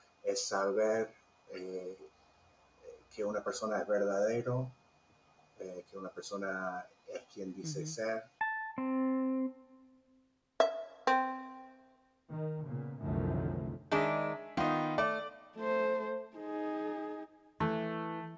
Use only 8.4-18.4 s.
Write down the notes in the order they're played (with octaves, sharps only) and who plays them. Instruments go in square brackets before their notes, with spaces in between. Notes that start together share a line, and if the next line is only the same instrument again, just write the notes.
[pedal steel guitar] A5
C4
[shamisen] E5
C4
[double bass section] D#3
A#2 C#3 B3
C2 F#2 D3 D#3 F3 A3
[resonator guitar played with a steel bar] D#3 G#3 D4 [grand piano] G#4 E5
[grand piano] D#3 B3 D#4 [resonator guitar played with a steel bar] F4
[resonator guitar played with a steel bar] A3 [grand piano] D5
[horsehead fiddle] A3 C5
D#4 G#4
[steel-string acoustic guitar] E3 [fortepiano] A3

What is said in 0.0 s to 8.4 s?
es saber eh, que una persona es verdadero, eh, que una persona es quien dice ser